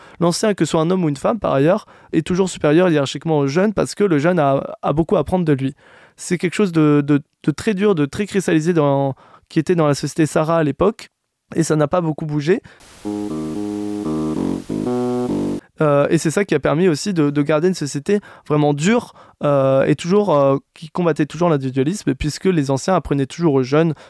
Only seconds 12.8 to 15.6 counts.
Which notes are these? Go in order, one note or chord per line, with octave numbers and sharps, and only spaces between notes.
G#2
D#2
G#2
D#2
F#1
G#1
B2
G1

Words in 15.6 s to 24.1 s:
Euh, et c'est ça qui a permis aussi de, de garder une société vraiment dure euh, et toujours euh, qui combattait toujours l'individualisme, puisque les anciens apprenaient toujours aux jeunes,